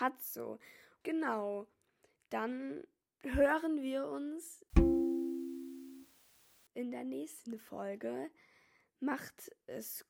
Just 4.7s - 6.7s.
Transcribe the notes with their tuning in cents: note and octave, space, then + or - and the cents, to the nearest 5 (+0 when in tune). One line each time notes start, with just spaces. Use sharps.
C4 +30 E4 +40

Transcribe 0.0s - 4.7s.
hat so. Genau. Dann hören wir uns